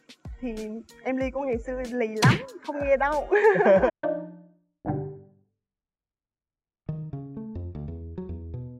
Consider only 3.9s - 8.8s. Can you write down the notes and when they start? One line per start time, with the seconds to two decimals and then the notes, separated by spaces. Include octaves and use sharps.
4.03 F3 D4 D#4
4.85 G1 G#2 B2 D3 G3
6.89 D#3
7.13 C#3
7.37 A3
7.55 F2
7.75 D2
7.88 E2
8.18 F#3
8.29 E2
8.54 B2